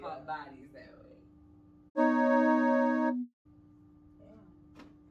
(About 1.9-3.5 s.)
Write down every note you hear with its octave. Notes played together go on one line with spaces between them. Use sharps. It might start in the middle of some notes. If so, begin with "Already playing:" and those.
B3 D#4 C#5